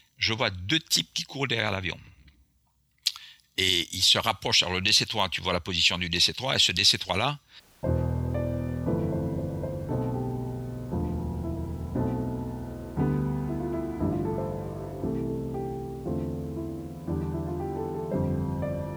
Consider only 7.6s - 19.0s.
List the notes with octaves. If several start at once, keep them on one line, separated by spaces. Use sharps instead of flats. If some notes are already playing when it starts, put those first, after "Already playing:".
E1 E2 B2 C5
D5
G1 F2 E3 A3 C4 B4
C5
C5
C5
B1 B2 A3 C4 A4
G4
E1 D2 D3 F3
E4
B1 B2 A3 C4
D2 D3 G3 B3
E4
F4
E4
A1 G2 D3 E4
F4
A4
C5
C2 C3 E3 A3
A4
G4
E2 D3 A3 C4 F4
E4
E2 D3 G3 D4
D4
E4
F4
G4
A4
A4
G1 F2 D3 G3 C5
D5